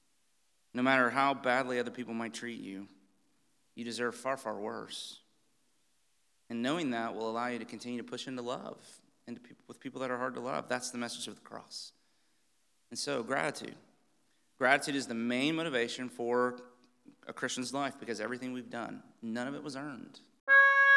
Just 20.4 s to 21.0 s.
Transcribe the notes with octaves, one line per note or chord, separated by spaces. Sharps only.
C#5